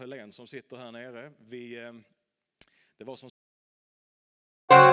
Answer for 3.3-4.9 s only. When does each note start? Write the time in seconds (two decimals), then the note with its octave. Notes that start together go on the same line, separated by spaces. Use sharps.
4.70 C#3 F#3 F#4 C5 F#5 G5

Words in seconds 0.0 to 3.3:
Helene som sitter här nere. Vi, eh, det var som